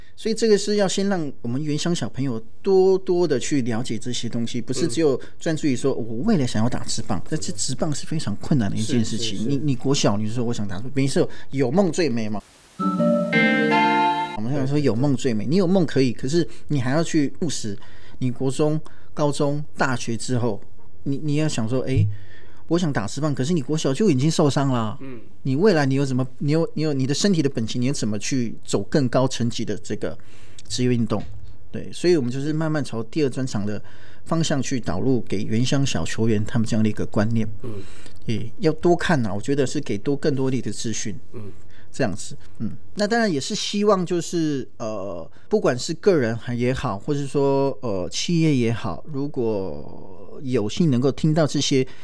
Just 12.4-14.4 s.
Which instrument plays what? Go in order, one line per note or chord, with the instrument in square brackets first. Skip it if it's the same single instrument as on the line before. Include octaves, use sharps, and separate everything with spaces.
[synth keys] F#3 G3 D4 [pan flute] E6
[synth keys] F3 A#3 D#5 [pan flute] D5
[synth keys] D#3 A3 D4 [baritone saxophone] C4 [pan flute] A#4
[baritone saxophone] F4 [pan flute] A5